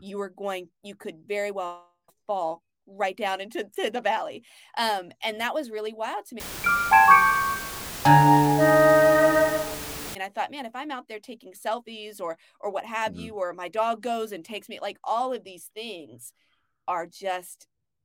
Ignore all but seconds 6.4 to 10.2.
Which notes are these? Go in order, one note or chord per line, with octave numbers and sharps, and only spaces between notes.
D6 F6 D7
G5 A5 C6 G#6 D7 E7
C#6 D6 G6 C#7 D7
D3 G#5 A#5
D#4 D#5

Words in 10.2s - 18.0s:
And I thought, man, if I'm out there taking selfies or or what have mm-hmm. you, or my dog goes and takes me, like all of these things are just